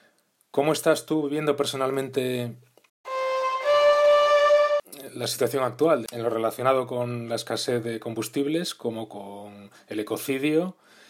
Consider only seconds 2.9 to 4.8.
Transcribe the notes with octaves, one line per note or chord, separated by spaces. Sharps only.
C5
D5
D5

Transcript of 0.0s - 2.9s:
¿Cómo estás tú viviendo personalmente